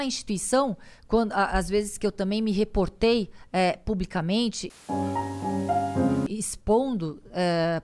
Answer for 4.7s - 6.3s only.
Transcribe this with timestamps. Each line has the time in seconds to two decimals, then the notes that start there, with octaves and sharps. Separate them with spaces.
4.89 G2 G3 C#4 G#5
5.15 A#5
5.42 G2 G3 C#4 G#5
5.69 F5
5.95 F2 C#3 G#3 C4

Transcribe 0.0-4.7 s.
na instituição, quando, às vezes que eu também me reportei é, publicamente,